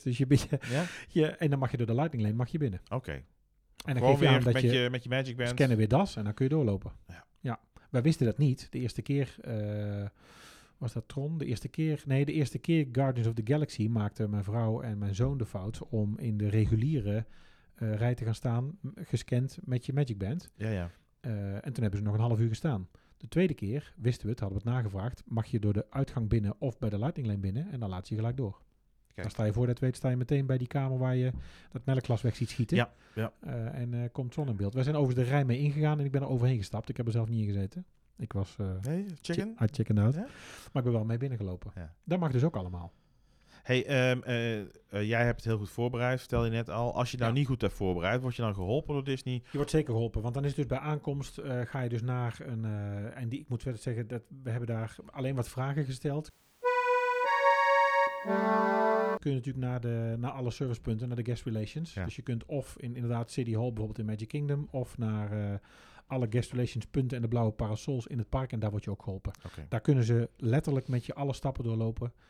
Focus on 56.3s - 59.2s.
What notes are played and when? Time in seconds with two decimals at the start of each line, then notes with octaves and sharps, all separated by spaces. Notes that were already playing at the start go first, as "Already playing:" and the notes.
56.64 B4
57.25 C#5 A#5
58.26 G3 A3